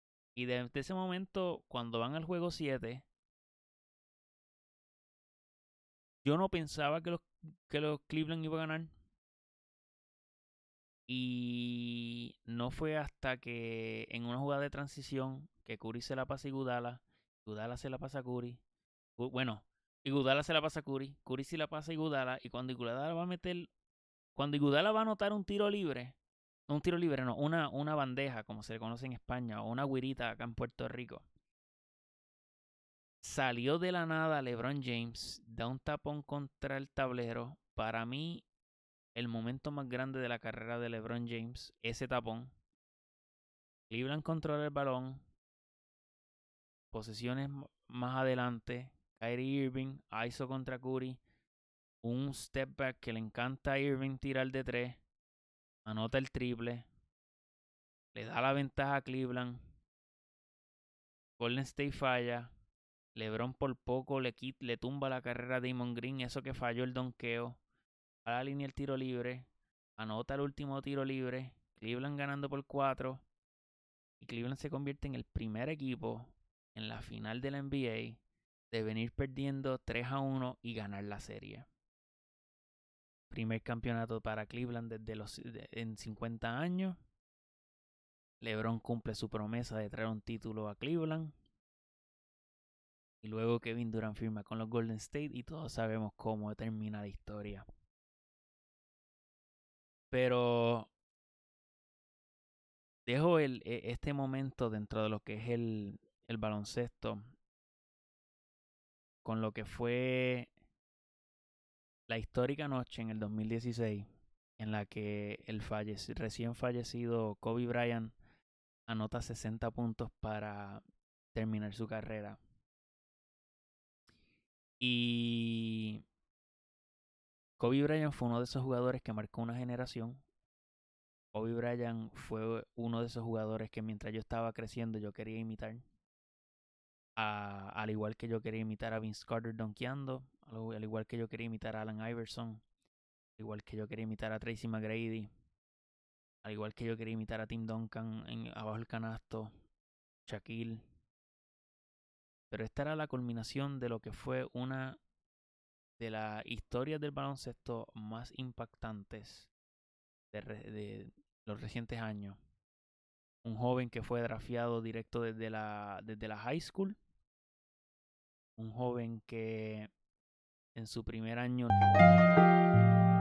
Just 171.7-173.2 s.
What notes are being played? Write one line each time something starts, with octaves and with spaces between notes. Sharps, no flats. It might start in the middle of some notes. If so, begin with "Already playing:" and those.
Already playing: G2 G5
G5
D#5
F3 F5
D#5
F3 G4
A2